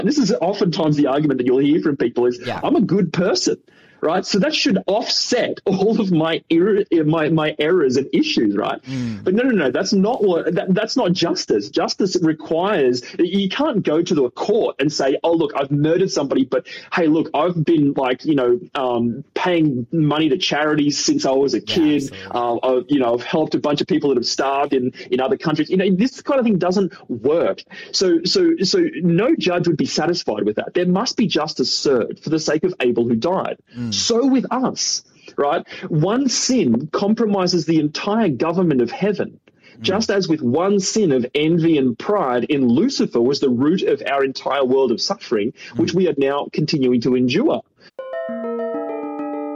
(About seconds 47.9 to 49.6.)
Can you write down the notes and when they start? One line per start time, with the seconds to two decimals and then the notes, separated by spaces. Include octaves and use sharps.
47.99 C5
48.13 E5
48.29 A#3
48.44 A#4
48.59 E5
48.74 D4
48.89 A4
49.03 D4
49.19 D4
49.33 A4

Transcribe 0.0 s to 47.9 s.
And this is oftentimes the argument that you'll hear from people is, yeah. I'm a good person right? So that should offset all of my er- my my errors and issues, right? Mm. But no, no, no, that's not what that, that's not justice. Justice requires you can't go to the court and say, "Oh, look, I've murdered somebody, but hey, look, I've been like you know um, paying money to charities since I was a kid. Yeah, uh, I've, you know, I've helped a bunch of people that have starved in in other countries. You know, this kind of thing doesn't work. So so so no judge would be satisfied with that. There must be justice served for the sake of Abel who died. Mm. So with us, right? One sin compromises the entire government of heaven. Just as with one sin of envy and pride in Lucifer was the root of our entire world of suffering, which we are now continuing to endure.